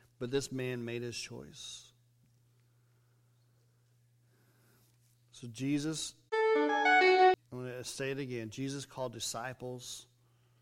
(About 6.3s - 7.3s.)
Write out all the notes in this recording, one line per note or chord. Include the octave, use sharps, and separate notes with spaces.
A4
D4
G#5
F#5
F#4
F#4